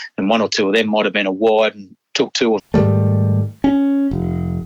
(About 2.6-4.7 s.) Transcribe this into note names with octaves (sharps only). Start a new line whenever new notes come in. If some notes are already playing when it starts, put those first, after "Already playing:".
G#2 D#3 G3 A3
C#4
F1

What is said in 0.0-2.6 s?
and one or two of them might have been a wide, and took two or